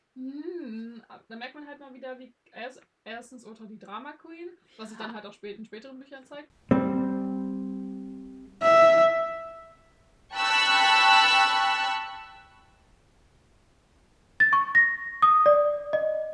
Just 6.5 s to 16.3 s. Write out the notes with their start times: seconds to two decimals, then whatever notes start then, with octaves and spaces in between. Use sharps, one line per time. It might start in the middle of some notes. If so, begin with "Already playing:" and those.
6.71 G3 C4
8.62 E5
10.34 G5 A5 B5 C#6 E6 F#6
14.40 A6
14.53 C#6
14.75 A#6
15.22 D#6
15.46 D5
15.93 D#5